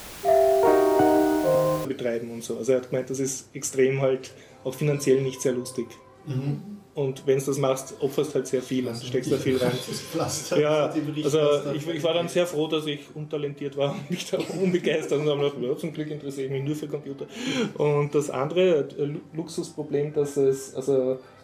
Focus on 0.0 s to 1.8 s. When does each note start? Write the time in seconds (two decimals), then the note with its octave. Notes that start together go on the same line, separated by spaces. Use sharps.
0.25 G4 E5 F5
0.63 D#4 F#4 A#4
0.99 D#4 F#5
1.45 D#3 C5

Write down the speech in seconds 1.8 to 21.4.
betreiben und so. Also er hat gemeint, das ist extrem halt auch finanziell nicht sehr lustig. Und wenn du das machst, opferst halt sehr viel und steckst da viel rein. Pflaster, Ja, also ich, ich war dann sehr froh, dass ich untalentiert war und mich da unbegeistert und habe gedacht, ja, zum Glück interessiere ich mich nur für Computer. Und das andere äh, Lu- Luxusproblem, dass es, also,